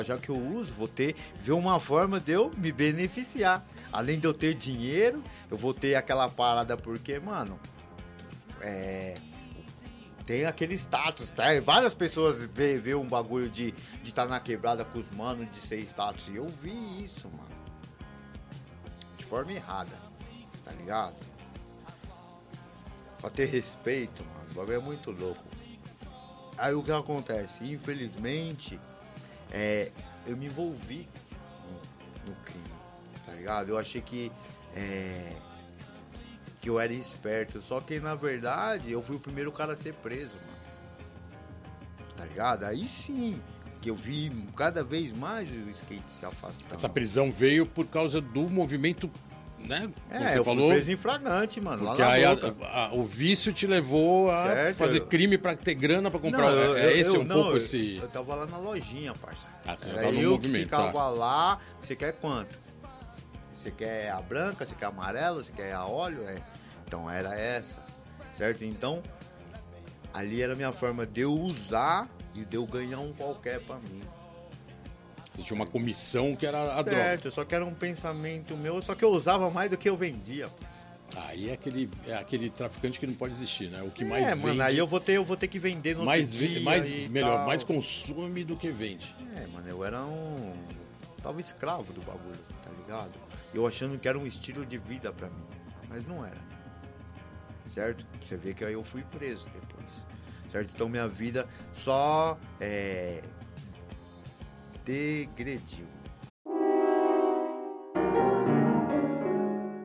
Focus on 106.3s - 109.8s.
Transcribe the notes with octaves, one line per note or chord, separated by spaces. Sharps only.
C4 D#4 E4 F#4 G4
C2 F#3
B2 G3 C4 F4 G4 A#4
A#2 D3 G#3
D#2 A#3
C#4 D4
G#3 F#4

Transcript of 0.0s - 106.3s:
já que eu uso, vou ter ver uma forma de eu me beneficiar. Além de eu ter dinheiro, eu vou ter aquela parada porque, mano, é, tem aquele status, tá? Várias pessoas vê, vê um bagulho de estar de tá na quebrada com os manos de ser status. E eu vi isso, mano. De forma errada. Tá ligado? Pra ter respeito, mano. O bagulho é muito louco. Aí o que acontece? Infelizmente, é, eu me envolvi no, no crime. Tá ligado? Eu achei que. É, que eu era esperto. Só que na verdade eu fui o primeiro cara a ser preso, mano. Tá ligado? Aí sim, que eu vi cada vez mais o skate se afastando. Essa prisão veio por causa do movimento, né? É, eu falou. fui preso em flagrante, mano. Porque aí a- a- o vício te levou a Certo, fazer crime pra ter grana pra comprar. Não, eu- é esse eu- um não, pouco eu- esse. Eu tava lá na lojinha, parça. Ah, você Era tava no eu movimento, que ficava tá. lá. Você quer quanto? Você quer a branca, você quer a amarela, você quer a óleo? É. Então era essa, certo? Então, ali era a minha forma de eu usar e de eu ganhar um qualquer pra mim. Você tinha uma comissão que era a droga. certo, só que era um pensamento meu, só que eu usava mais do que eu vendia. Aí é aquele, é aquele traficante que não pode existir, né? O que mais é, vende. mano, aí eu vou ter, eu vou ter que vender no mais, dia mais melhor, tal. mais consome do que vende. É, mano, eu era um. Tava escravo do bagulho, tá ligado? Eu achando que era um estilo de vida pra mim. Mas não era. Certo? Você vê que aí eu fui preso depois. Certo? Então minha vida só é, degrediu.